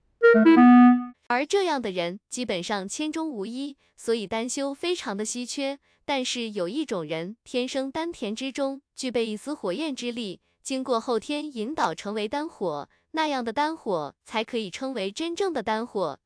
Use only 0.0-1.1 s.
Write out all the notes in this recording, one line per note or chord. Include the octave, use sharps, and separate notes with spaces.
A#4
A3
E4
B3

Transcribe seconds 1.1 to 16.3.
而这样的人基本上千中无一，所以丹修非常的稀缺。但是有一种人，天生丹田之中具备一丝火焰之力，经过后天引导成为丹火，那样的丹火才可以称为真正的丹火。